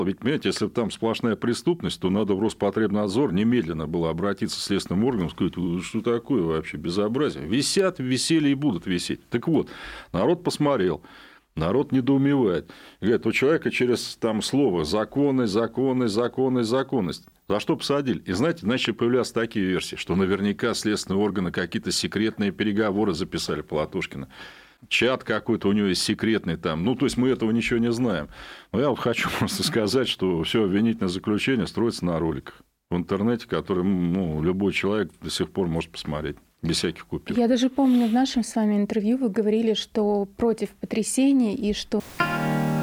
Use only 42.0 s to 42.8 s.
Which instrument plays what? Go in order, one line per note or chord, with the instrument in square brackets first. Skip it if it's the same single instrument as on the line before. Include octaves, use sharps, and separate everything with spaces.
[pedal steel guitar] D#3 G3 A#3 C#4 F4